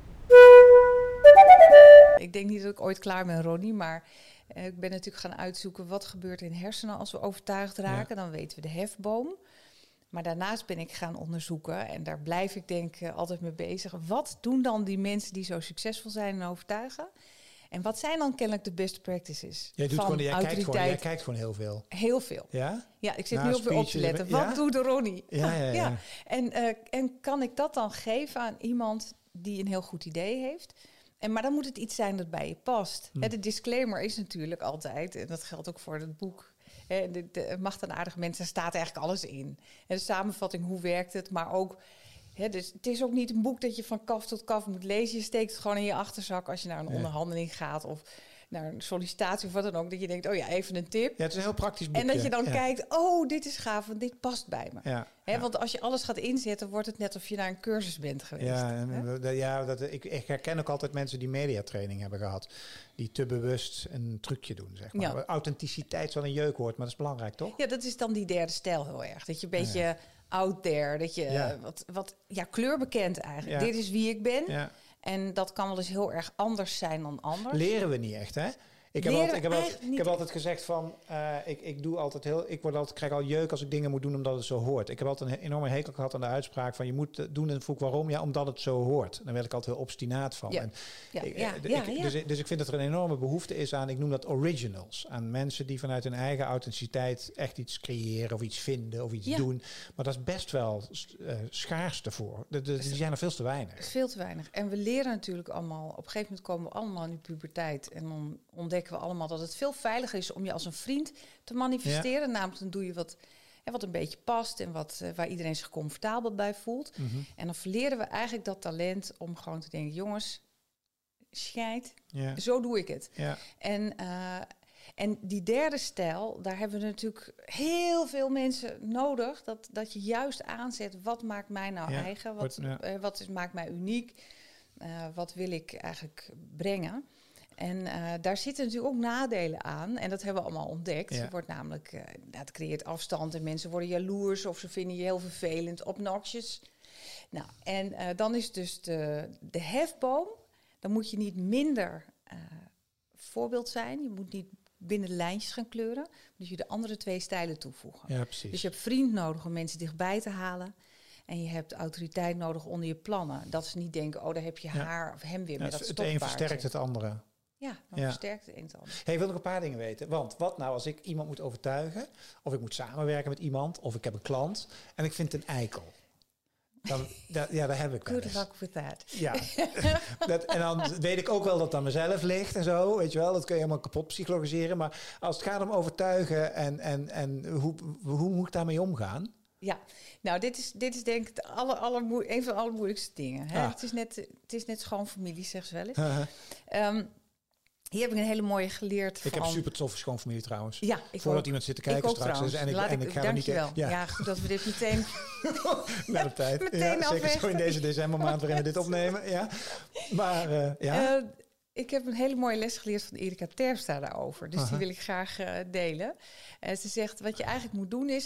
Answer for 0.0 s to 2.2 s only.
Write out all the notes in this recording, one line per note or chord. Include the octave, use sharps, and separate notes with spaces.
B4
D5
G5
F#5
E5
D5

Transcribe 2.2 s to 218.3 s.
Ik denk niet dat ik ooit klaar ben, Ronnie, maar eh, ik ben natuurlijk gaan uitzoeken wat gebeurt in hersenen als we overtuigd raken. Dan weten we de hefboom. Maar daarnaast ben ik gaan onderzoeken, en daar blijf ik denk altijd mee bezig. Wat doen dan die mensen die zo succesvol zijn en overtuigen? En wat zijn dan kennelijk de best practices Jij, doet van gewoon, jij, kijkt gewoon, jij kijkt gewoon heel veel. Heel veel. Ja? Ja, ik zit nu ook weer op te letten. ja? Wat doet de Ronnie? Ja, ja, ja. En, eh, en kan ik dat dan geven aan iemand die een heel goed idee heeft? En, maar dan moet het iets zijn dat bij je past. Hm. Hè, de disclaimer is natuurlijk altijd, en dat geldt ook voor het boek... Hè, de, de Macht en Aardige Mensen, staat eigenlijk alles in. En de samenvatting, hoe werkt het, maar ook... Dus het is ook niet een boek dat je van kaf tot kaf moet lezen. Je steekt het gewoon in je achterzak als je naar een onderhandeling gaat... of naar een sollicitatie of wat dan ook. Dat je denkt, oh ja, even een tip. Ja, het is een heel praktisch boekje. En dat je dan ja. kijkt, oh, dit is gaaf, want dit past bij me. Ja, Hè, ja. Want als je alles gaat inzetten, wordt het net of je naar een cursus bent geweest. Ja, hè? en, ja dat, ik, ik herken ook altijd mensen die mediatraining hebben gehad. Die te bewust een trucje doen, zeg maar. Authenticiteit is wel een jeukwoord, maar dat is belangrijk, toch? Ja, dat is dan die derde stijl heel erg. Dat je een beetje out there, dat je wat, wat ja, kleurbekend eigenlijk. Dit is wie ik ben. Ja. En dat kan wel eens heel erg anders zijn dan anders. Leren we niet echt, hè? Ik heb, altijd, ik, heb altijd, ik heb gezegd van, eh, ik, ik doe altijd heel, ik word altijd, krijg al jeuk als ik dingen moet doen omdat het zo hoort. Ik heb altijd een enorme hekel gehad aan de uitspraak van je moet het doen en vroeg waarom? Ja, omdat het zo hoort. Daar werd ik altijd heel obstinaat van. Ja. En Ja, ik, ja, eh, ja, ik-. Dus, dus ik vind dat er een enorme behoefte is aan, ik noem dat originals. Aan mensen die vanuit hun eigen authenticiteit echt iets creëren of iets vinden of iets Ja. doen. Maar dat is best wel eh schaars ervoor. Die zijn er veel te weinig. Veel te weinig. En we leren natuurlijk allemaal, op een gegeven moment komen we allemaal in de puberteit. En dan ontdekken we allemaal dat het veel veiliger is om je als een vriend te manifesteren. Namelijk dan doe je wat, hè, wat een beetje past en wat, eh, waar iedereen zich comfortabel bij voelt. Mhm. En dan verleren we eigenlijk dat talent om gewoon te denken, jongens, scheid, Ja. zo doe ik het. Ja. En, eh, en die derde stijl, daar hebben we natuurlijk heel veel mensen nodig. Dat, dat je juist aanzet, wat maakt mij nou Ja, eigen? Wat, wordt- ja. eh, wat is, maakt mij uniek? Wat wil ik eigenlijk brengen? En eh, daar zitten natuurlijk ook nadelen aan. En dat hebben we allemaal ontdekt. Ja. Het wordt namelijk, eh, ja, het creëert afstand en mensen worden jaloers of ze vinden je heel vervelend, obnoxious. Nou, en eh, dan is dus de, de hefboom. Dan moet je niet minder eh, voorbeeld zijn. Je moet niet binnen de lijntjes gaan kleuren. Dus je de andere twee stijlen toevoegen. ja, precies. Dus je hebt vriend nodig om mensen dichtbij te halen. En je hebt autoriteit nodig onder je plannen. Dat ze niet denken, oh, daar heb je Ja. haar of hem weer Ja, met het dat het een versterkt het andere. Ja, dan Ja. versterkt het een het ander. Hey, ik wil nog een paar dingen weten. Want wat nou als ik iemand moet overtuigen, of ik moet samenwerken met iemand, of ik heb een klant en ik vind een eikel? Dan, da- ja, daar heb ik Good luck with that. Ja, dat, en dan weet ik ook wel dat het aan mezelf ligt en zo, weet je wel. Dat kun je helemaal kapot psychologiseren. Maar als het gaat om overtuigen en, en, en hoe, hoe moet ik daarmee omgaan? Ja, nou, dit is, dit is denk ik aller, een van de allermoeilijkste dingen. Hè? Ah. Het, is net, het is net schoonfamilie, zegt ze wel eens. Ehm, hier heb ik een hele mooie geleerd Ik van... heb super toffe schoonfamilie trouwens. Ja, ik Voordat ook. iemand zit te kijken straks. trouwens. en ik, Laat en ik ga er niet dankjewel. Ja, Ja. goed dat we dit meteen... naar de tijd. meteen ja, zeker zo in deze decembermaand waarin we dit opnemen. Ja. Maar eh, ja. Eh, ik heb een hele mooie les geleerd van Erika Terpstra daarover. Dus Aha. die wil ik graag eh, delen. En ze zegt, wat je eigenlijk moet doen is...